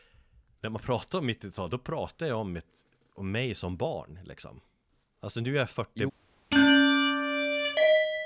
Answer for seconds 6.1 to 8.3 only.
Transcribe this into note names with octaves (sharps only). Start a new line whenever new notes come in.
C#4 D5 G6
D#5 B6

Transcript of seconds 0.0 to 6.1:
När man pratar om 90-tal, då pratar jag om, mitt, om mig som barn, liksom. Alltså nu är jag 40 Jo.